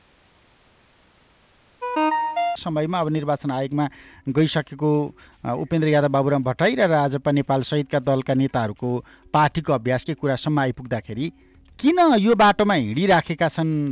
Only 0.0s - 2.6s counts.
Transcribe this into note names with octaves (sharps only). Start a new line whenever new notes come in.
B4
D#4
A#5
F5